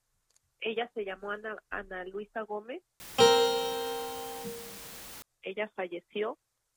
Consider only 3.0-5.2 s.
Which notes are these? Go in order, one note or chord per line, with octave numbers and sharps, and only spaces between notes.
C4 A#4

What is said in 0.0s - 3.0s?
ella se llamó Ana, Ana Luisa Gómez,